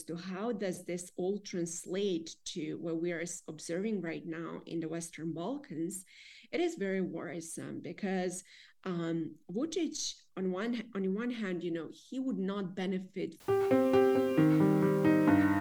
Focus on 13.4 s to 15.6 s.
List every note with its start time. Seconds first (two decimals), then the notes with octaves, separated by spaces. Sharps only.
13.48 G4
13.71 C4
13.93 G4
14.15 C4
14.37 D#3
14.60 G3
14.82 G3
15.05 D#4
15.27 G2